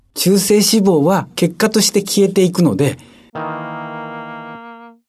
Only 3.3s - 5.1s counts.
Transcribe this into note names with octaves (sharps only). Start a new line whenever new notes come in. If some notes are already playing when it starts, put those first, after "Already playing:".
D#3 E3 A#3 D#4